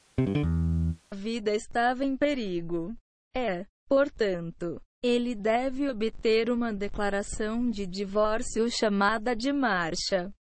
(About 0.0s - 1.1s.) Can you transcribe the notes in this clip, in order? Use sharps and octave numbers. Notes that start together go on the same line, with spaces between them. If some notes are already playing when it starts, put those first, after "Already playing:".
C3
G2
D3
E2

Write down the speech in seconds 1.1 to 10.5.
vida estava em perigo. É, portanto, ele deve obter uma declaração de divórcio chamada de marcha,